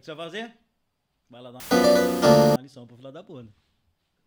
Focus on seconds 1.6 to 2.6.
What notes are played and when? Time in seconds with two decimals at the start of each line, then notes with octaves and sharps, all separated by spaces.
1.71 F#2 F3 B3 B4
1.84 D5
1.96 B4
2.22 D2 D3 F3 A#3 D4 F4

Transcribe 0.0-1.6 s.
que você vai fazer? Vai lá dar